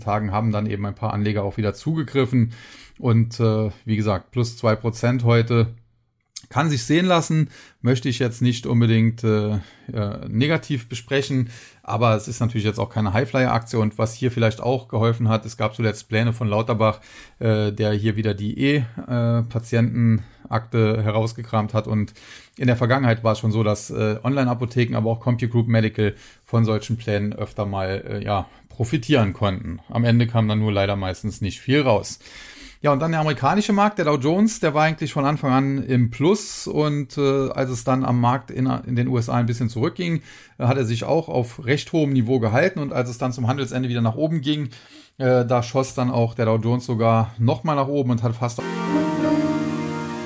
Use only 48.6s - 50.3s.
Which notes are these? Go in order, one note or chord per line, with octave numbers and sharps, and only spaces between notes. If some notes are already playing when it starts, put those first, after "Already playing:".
Already playing: F3 A3 C4 G4 A#4
D4
D#3 A#3 D#4 F4
D4
D#4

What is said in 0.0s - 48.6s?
Tagen haben dann eben ein paar Anleger auch wieder zugegriffen. Und äh, wie gesagt, plus zwei Prozent heute kann sich sehen lassen, möchte ich jetzt nicht unbedingt äh, äh, negativ besprechen, aber es ist natürlich jetzt auch keine Highflyer-Aktie und was hier vielleicht auch geholfen hat, es gab zuletzt Pläne von Lauterbach, äh, der hier wieder die E-Patientenakte herausgekramt hat und in der Vergangenheit war es schon so, dass äh, Online-Apotheken, aber auch CompuGroup Medical von solchen Plänen öfter mal äh, ja, profitieren konnten. Am Ende kam dann nur leider meistens nicht viel raus. Ja, und dann der amerikanische Markt, der Dow Jones, der war eigentlich von Anfang an im Plus und äh, als es dann am Markt in, in den USA ein bisschen zurückging, äh, hat er sich auch auf recht hohem Niveau gehalten und als es dann zum Handelsende wieder nach oben ging, äh, da schoss dann auch der Dow Jones sogar nochmal nach oben und hat fast